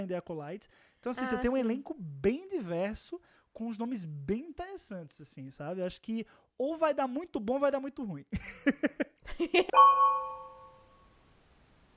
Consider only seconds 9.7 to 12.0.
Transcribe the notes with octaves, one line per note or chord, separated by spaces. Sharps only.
C5 A5 A#5 C#6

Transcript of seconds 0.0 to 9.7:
em The Acolyte. Então, assim, ah, você tem um elenco bem diverso, com os nomes bem interessantes, assim, sabe? Eu acho que ou vai dar muito bom ou vai dar muito ruim.